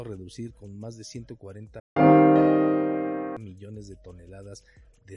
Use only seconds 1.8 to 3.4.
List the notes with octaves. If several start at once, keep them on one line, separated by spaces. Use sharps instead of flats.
D#3 G3 C4 F5
D#5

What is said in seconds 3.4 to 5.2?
millones de toneladas de